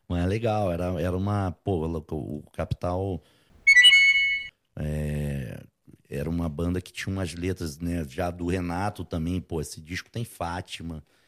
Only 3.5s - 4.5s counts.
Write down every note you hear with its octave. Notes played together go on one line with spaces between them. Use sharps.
C#7
B6
F#7
C#7